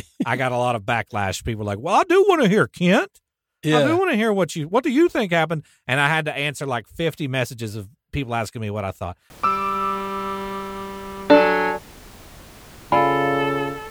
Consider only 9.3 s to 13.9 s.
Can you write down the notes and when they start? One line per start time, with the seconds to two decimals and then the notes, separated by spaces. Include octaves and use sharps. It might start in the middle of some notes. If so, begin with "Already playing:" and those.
9.43 G3 D6 E6
11.30 F#3 D4 A4 G#5
12.92 C#3 F4 A4 D5 G#5 B5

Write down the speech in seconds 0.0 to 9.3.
I got a lot of backlash. People were like, Well, I do want to hear Kent. Yeah. I do want to hear what you what do you think happened? And I had to answer like 50 messages of people asking me what I thought.